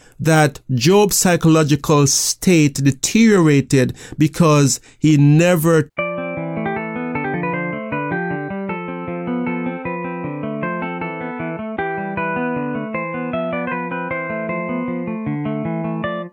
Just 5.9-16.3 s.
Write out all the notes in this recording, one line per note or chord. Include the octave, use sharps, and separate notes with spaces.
F3 D5
C4
E3
A3
G4
E3 A4
B3
D3 A4
G4
F3 A4
B4
D3 C5
A3
D3 B4
F3 G4
D3
G3
F3 A4
C4
F3
B3
F3 A4
C4
F3 B4
C4
D3
A3
F3 C5
C4 A4
E3 A4
B3
E3
A3
E3 G4
G3
E3 B4
B3
D3
A3
E3 C5
B3
F3 E5
B3 D5
C5
F3 B4
C4 B4
E3 C5
A3
F3 C5
B3
F3
A3
D3
A3
E3
A3
F3 D5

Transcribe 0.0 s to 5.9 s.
that Job's psychological state deteriorated because he never